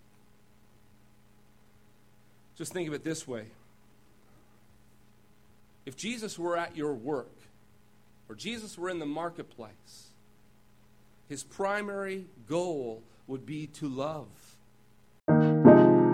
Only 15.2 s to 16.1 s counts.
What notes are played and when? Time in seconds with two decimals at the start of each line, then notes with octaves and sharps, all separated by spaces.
15.28 D#3 A#3 D#4
15.65 C3 F3 G#3 D#4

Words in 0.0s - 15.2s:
Just think of it this way if Jesus were at your work, or Jesus were in the marketplace, his primary goal would be to love.